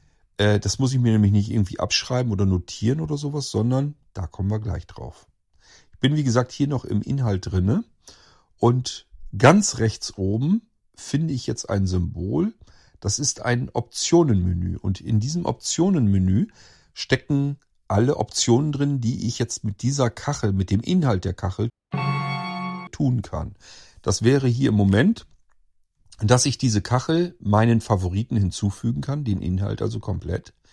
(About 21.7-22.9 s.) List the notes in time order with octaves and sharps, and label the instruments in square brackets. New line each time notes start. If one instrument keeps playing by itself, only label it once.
[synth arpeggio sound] C#3 [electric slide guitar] F#3 A5 [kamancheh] F4 C#6